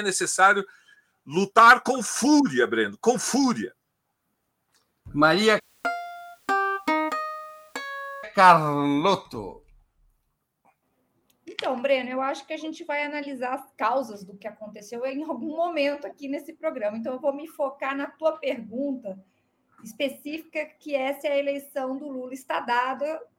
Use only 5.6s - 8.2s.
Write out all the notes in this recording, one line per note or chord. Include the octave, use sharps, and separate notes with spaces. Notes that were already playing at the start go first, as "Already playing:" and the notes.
F5
G4
D#4
D#5
C#5